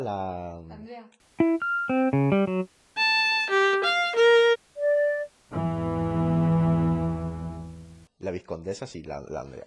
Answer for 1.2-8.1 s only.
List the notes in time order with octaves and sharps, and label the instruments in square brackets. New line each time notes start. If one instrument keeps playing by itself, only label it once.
[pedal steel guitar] E4
F6
C4
C#3
G3
F#3
[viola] A5
G4
F5
A#4
[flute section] D5
[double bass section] G#1 E2 E3